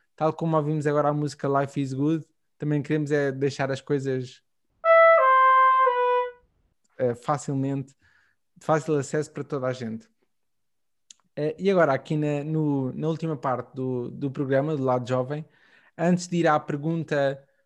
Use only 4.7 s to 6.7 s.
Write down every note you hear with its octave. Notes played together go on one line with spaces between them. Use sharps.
E5
C5
B4